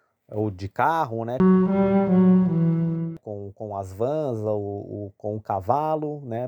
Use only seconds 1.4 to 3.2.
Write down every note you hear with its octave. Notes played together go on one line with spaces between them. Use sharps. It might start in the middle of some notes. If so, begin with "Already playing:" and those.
Already playing: F#3
G3
F#3
E3